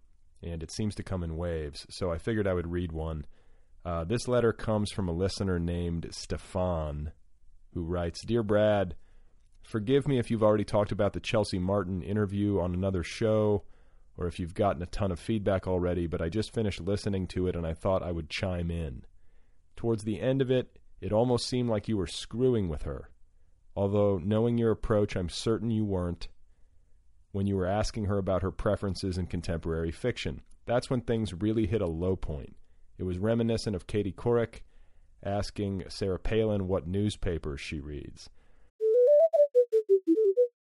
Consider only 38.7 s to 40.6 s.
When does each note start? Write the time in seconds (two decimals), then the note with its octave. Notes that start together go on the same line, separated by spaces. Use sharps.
38.81 A4
38.94 B4
39.07 D5
39.20 E5
39.33 E5
39.37 D5
39.55 B4
39.73 A4
39.89 G4
40.07 E4
40.16 A4
40.25 G4
40.37 B4